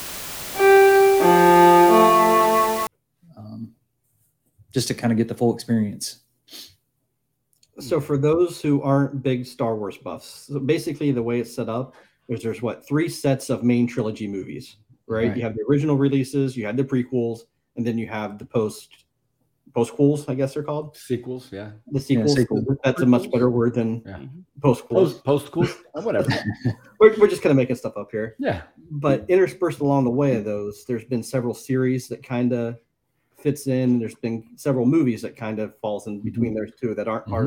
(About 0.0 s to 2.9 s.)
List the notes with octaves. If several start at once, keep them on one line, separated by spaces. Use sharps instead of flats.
G4
F3
A3